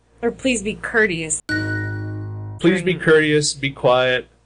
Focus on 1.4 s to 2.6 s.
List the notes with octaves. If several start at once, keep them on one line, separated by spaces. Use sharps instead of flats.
G#1 D#4 F#6 A#6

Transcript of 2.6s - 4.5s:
please be courteous, be quiet,